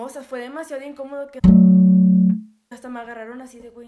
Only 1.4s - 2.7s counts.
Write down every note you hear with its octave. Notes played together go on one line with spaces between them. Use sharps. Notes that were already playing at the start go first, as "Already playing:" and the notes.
F#3 A3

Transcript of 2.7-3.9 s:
hasta me agarraron así de, güey,